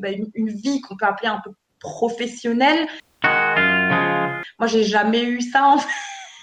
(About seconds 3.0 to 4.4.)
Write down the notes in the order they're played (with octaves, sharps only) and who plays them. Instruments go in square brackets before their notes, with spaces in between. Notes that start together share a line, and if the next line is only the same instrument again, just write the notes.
[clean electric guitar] D#3 G#3 F#4
F#2 F4
C#3 F3 G#3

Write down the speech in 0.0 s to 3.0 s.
bah, une, vie qu'on peut appeler un peu professionnelle.